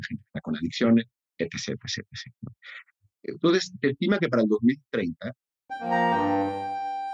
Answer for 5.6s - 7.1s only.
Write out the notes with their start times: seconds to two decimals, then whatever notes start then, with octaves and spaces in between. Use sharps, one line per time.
5.70 G5
5.81 F3 A#3
5.91 A#5
6.11 G2 G5